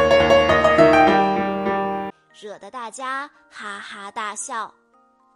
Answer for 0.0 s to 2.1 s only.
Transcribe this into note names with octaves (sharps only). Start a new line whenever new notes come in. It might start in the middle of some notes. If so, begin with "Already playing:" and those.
Already playing: D#2 C#5
C#5
D#2
C#5
D#2 D#5
D#5
D#3 E5
G5
G3 G5
G3
G3